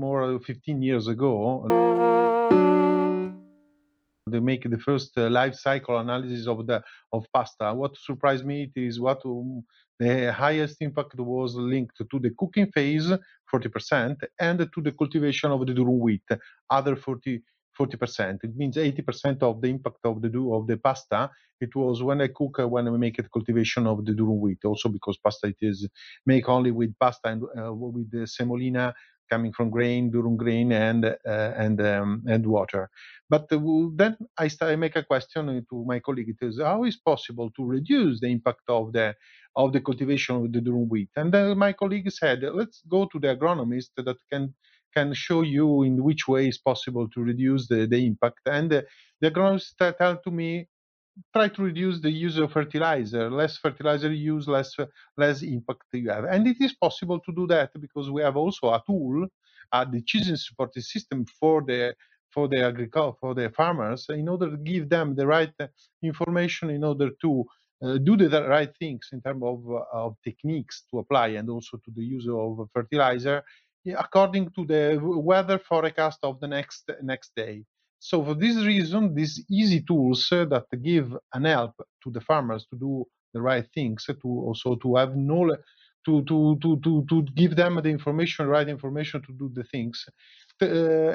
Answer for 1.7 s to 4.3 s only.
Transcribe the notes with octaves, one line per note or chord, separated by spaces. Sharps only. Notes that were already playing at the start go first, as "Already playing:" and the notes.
Already playing: F3 A#3
A#3
F#3 D4